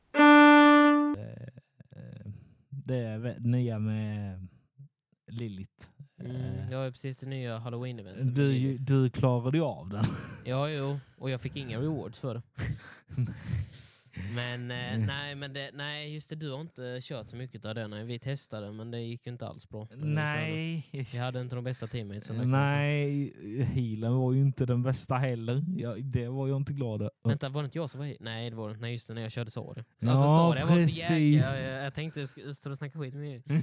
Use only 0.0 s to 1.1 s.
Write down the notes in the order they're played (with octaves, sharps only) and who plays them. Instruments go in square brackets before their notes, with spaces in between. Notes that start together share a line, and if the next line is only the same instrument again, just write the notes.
[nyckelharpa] D4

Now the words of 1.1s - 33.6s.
Eh, eh, det vä- nya med Lilith. Mm, Eh, ja, precis det nya halloween-eventet. du, du klarade ju av den. Ja, jo, och jag fick inga rewards för det. men eh, nej, men det, nej, just det, du har inte kört så mycket av det. Nej, vi testade, men det gick ju inte alls bra. körde. nej. Vi hade inte de bästa teammatesen. Nej, healen var ju inte den bästa heller. Ja, det var jag inte glad över. Vänta, var det inte jag som var hit? Nej, det var det. Nej, just det, när jag körde Sari. Så Ja, alltså, Sari jag var så jäkla... Jag, jag tänkte stå och snacka skit med er.